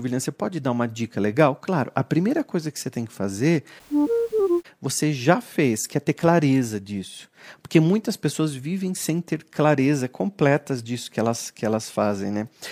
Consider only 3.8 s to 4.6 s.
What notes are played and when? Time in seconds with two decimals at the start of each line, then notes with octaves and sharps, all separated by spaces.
3.92 D4
4.08 A#4
4.32 A4
4.40 G4
4.48 F4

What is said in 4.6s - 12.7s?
você já fez, que é ter clareza disso. Porque muitas pessoas vivem sem ter clareza completas disso que elas, que elas fazem. Né?